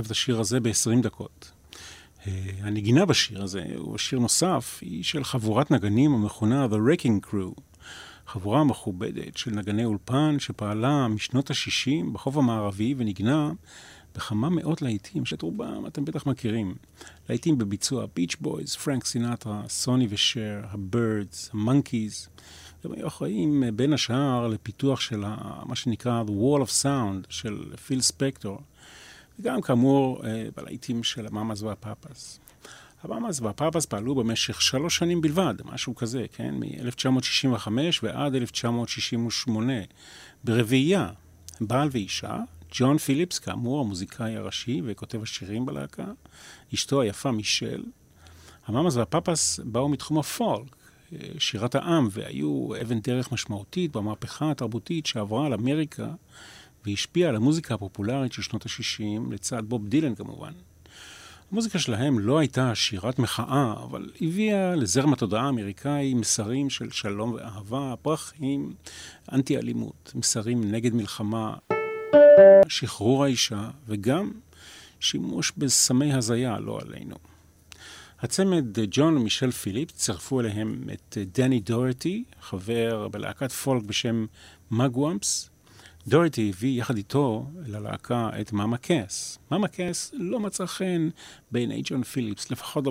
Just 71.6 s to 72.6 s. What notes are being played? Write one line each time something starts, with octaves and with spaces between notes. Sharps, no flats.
A4
D4
G3